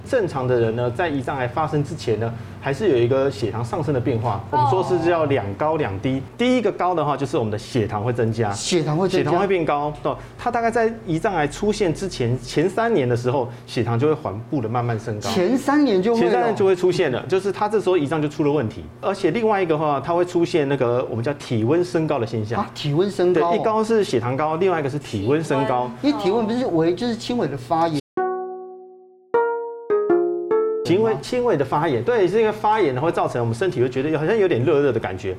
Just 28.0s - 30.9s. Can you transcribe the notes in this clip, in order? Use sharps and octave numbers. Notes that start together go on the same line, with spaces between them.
F#4
A#4
G#4
F4
A4